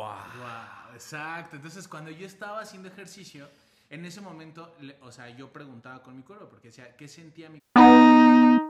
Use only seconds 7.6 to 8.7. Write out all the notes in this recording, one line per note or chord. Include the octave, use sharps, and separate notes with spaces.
B3 D#4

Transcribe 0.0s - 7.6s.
Wow, exacto. Entonces, cuando yo estaba haciendo ejercicio, en ese momento, o sea, yo preguntaba con mi cuerpo, porque decía, ¿qué sentía mi